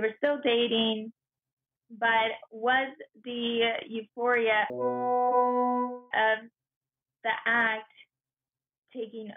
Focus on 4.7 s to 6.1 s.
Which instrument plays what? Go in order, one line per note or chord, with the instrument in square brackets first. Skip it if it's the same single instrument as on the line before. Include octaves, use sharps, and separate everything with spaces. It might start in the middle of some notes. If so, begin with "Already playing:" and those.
Already playing: [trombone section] B2
B3 B4
B3 B4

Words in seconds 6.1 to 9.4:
of the act taking